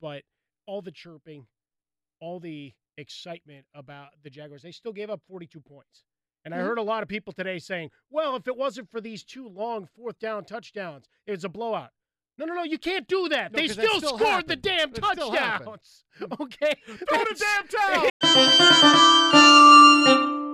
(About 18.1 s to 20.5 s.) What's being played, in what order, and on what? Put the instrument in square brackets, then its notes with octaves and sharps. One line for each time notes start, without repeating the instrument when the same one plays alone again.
[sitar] E4 [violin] G6
[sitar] C4
E4
F4
E4
D4
[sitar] E4 [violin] G6
[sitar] D4 [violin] F6
[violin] F6
[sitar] C4